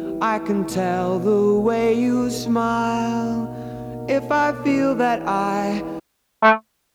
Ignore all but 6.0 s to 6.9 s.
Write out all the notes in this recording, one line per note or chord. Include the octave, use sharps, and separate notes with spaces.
A3